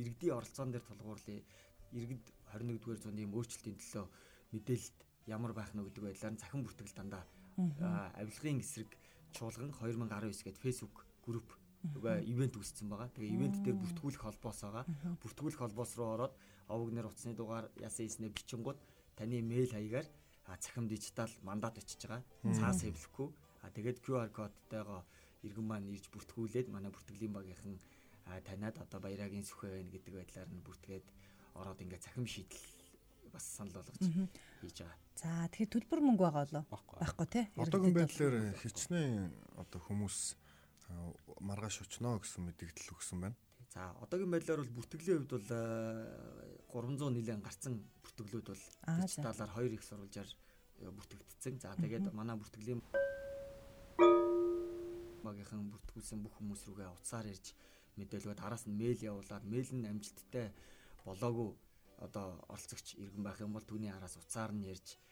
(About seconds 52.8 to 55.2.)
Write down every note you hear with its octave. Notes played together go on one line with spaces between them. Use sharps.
C#5
F4 G#4 A4 D5 D#5 D#6